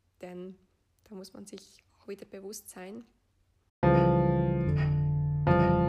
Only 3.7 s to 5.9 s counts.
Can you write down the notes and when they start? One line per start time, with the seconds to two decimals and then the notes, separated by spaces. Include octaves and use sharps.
3.83 C#2 C#3 E3 F3 G3
4.64 G1 F2 D3
5.46 G1 F2 C#3 E3 F3 G3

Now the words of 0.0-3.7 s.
denn da muss man sich auch wieder bewusst sein,